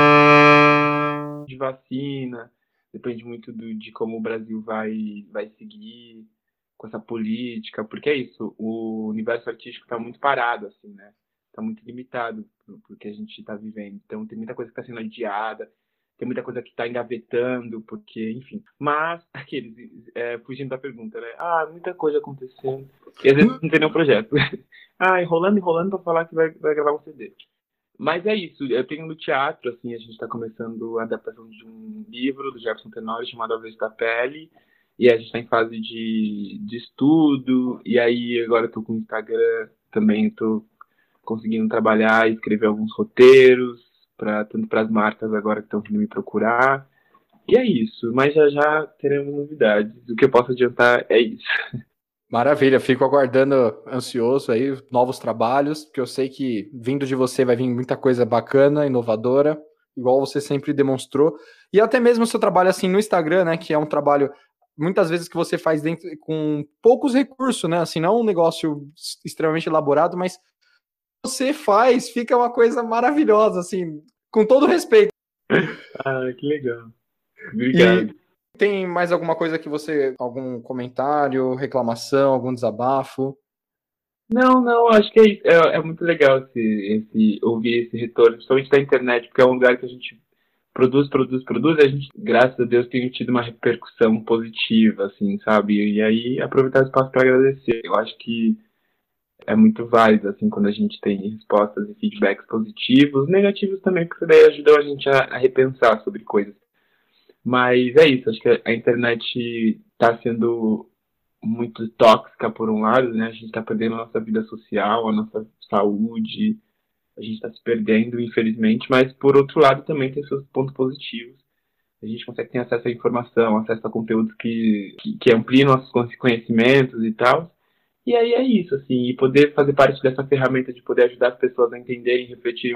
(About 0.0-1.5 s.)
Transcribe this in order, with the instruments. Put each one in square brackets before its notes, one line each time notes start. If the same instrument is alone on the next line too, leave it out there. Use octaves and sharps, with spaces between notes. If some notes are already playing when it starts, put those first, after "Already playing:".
Already playing: [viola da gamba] D3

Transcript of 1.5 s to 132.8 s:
de vacina, depende muito do, de como o Brasil vai, vai seguir com essa política, porque é isso, o universo artístico está muito parado, assim, né? Está muito limitado porque a gente está vivendo. Então tem muita coisa que está sendo adiada, tem muita coisa que está engavetando, porque, enfim. Mas, aqueles, é, fugindo da pergunta, né? Ah, muita coisa acontecendo. E às vezes não tem nenhum projeto. ah, enrolando, enrolando para falar que vai, vai gravar um CD. Mas é isso, eu tenho no teatro, assim, a gente está começando a adaptação de um livro do Jefferson Tenório chamado A Vez da Pele, e a gente está em fase de, de estudo, e aí agora eu tô com o Instagram também, tô conseguindo trabalhar e escrever alguns roteiros, pra, tanto para as marcas agora que estão vindo me procurar. E é isso, mas já já teremos novidades. O que eu posso adiantar é isso. Maravilha, fico aguardando ansioso aí novos trabalhos, porque eu sei que vindo de você vai vir muita coisa bacana, inovadora, igual você sempre demonstrou. E até mesmo o seu trabalho assim no Instagram, né, que é um trabalho muitas vezes que você faz dentro com poucos recursos, né? Assim, não um negócio extremamente elaborado, mas você faz, fica uma coisa maravilhosa, assim, com todo respeito. Ah, que legal. Obrigado. E tem mais alguma coisa que você, algum comentário, reclamação, algum desabafo? Não, não, acho que é, é, é muito legal esse, esse, ouvir esse retorno, principalmente da internet, porque é um lugar que a gente produz, produz, produz, e a gente, graças a Deus, tem tido uma repercussão positiva, assim, sabe? E aí aproveitar o espaço para agradecer. Eu acho que é muito válido, assim, quando a gente tem respostas e feedbacks positivos, negativos também, porque daí ajudam a gente a, a repensar sobre coisas. Mas é isso, acho que a internet está sendo muito tóxica por um lado, né? A gente está perdendo a nossa vida social, a nossa saúde, a gente está se perdendo, infelizmente, mas por outro lado também tem seus pontos positivos. A gente consegue ter acesso à informação, acesso a conteúdos que, que, que ampliam nossos conhecimentos e tal. E aí é isso, assim, e poder fazer parte dessa ferramenta de poder ajudar as pessoas a entenderem, refletirem